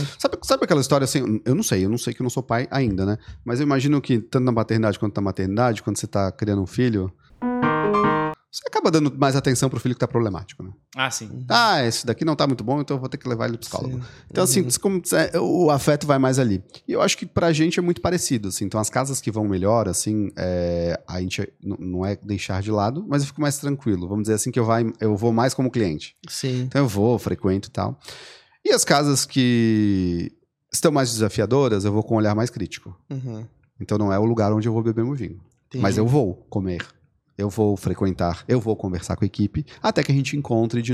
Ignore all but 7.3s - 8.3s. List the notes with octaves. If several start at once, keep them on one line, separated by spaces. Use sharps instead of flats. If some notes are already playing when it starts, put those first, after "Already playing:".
B3
D#3 C6 D6
G#3
C6 D6
D#3